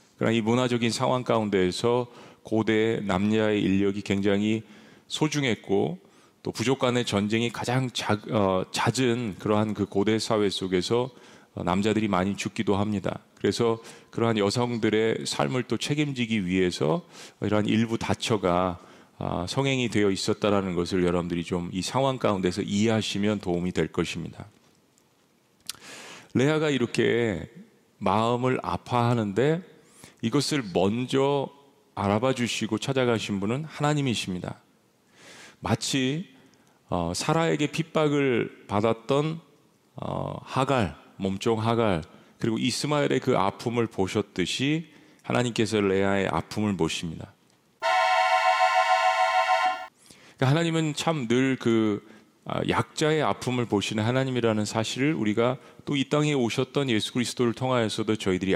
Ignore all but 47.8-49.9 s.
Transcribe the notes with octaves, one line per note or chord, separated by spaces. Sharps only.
E5 F#5 A5 A#5 C6 F6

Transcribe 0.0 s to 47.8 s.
그러나 이 문화적인 상황 가운데에서 고대 남녀의 인력이 굉장히 소중했고 또 부족 간의 전쟁이 가장 작, 어, 잦은 그러한 그 고대 사회 속에서 남자들이 많이 죽기도 합니다. 그래서 그러한 여성들의 삶을 또 책임지기 위해서 이러한 일부 다처가 아, 성행이 되어 있었다라는 것을 여러분들이 좀 이 상황 가운데서 이해하시면 도움이 될 것입니다. 레아가 이렇게 마음을 아파하는데 이것을 먼저 알아봐 주시고 찾아가신 분은 하나님이십니다. 마치 어, 사라에게 핍박을 받았던 어, 하갈, 몸종 하갈, 그리고 이스마엘의 그 아픔을 보셨듯이 하나님께서 레아의 아픔을 보십니다.